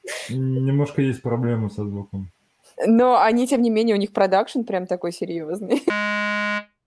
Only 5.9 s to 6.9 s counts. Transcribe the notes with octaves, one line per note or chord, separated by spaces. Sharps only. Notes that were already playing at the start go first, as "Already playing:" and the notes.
Already playing: G#3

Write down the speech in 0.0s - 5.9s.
немножко есть проблемы со звуком. Но они, тем не менее, у них продакшн прям такой серьезный.